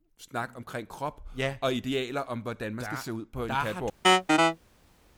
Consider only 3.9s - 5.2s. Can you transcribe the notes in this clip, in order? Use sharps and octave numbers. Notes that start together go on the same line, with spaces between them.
F#3
D#3
E3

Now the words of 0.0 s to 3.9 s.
snak omkring krop Ja. og idealer om, hvordan man skal Der- se ud på en Der har catwalk.